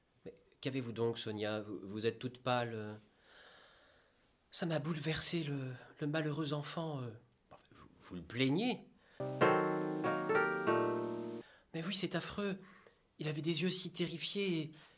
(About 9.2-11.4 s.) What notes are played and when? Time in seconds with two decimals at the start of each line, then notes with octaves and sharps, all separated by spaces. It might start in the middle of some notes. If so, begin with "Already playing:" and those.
Already playing: C3 G3 D#4 D5
9.41 D#3 F#3 C4 A4 C5
10.04 F#3 A#3 D#4
10.29 A4
10.35 G4 A#4
10.67 A#2 A3 D#4